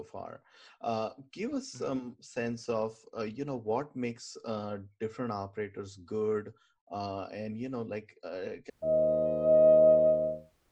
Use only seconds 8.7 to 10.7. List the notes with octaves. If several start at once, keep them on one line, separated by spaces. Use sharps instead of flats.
D#2 C5 D#5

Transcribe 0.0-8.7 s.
far uh, give us mm-hmm. some sense of uh, you know what makes uh, different operators good uh, and you know like uh,